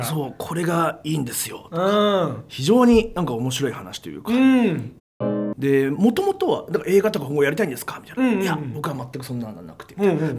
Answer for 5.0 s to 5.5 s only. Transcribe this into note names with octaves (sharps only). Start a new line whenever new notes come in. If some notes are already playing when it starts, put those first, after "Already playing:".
B2 G#3 C4 D#4 C5 D5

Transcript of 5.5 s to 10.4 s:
でもともとはだから映画とか今後やりたいんですか？みたいな、うんうんうん。いや僕は全くそんなのなくて、うんうんうん。